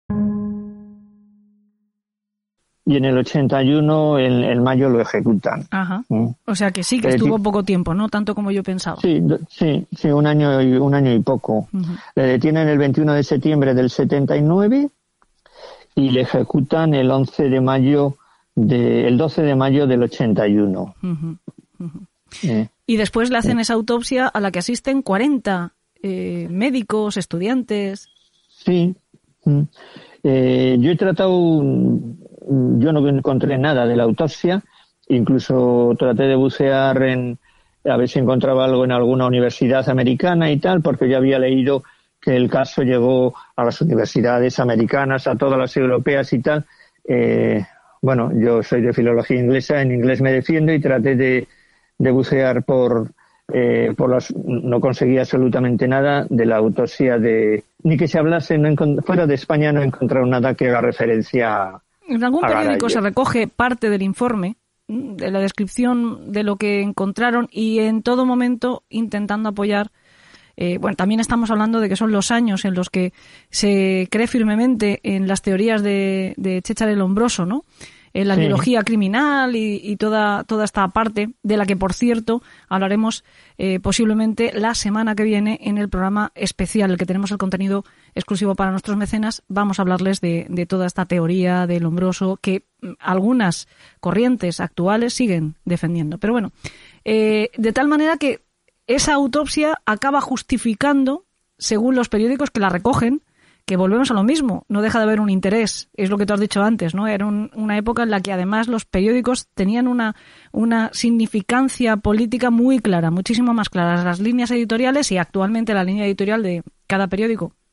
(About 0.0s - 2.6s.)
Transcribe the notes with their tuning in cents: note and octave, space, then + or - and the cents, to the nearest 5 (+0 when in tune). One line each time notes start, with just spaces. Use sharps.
G#3 -5